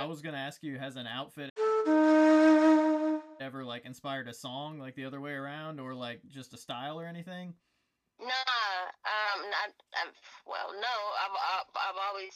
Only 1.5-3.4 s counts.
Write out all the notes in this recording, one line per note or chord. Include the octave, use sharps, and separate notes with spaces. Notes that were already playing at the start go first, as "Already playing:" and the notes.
A4
D#4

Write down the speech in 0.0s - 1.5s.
I was gonna ask you, has an outfit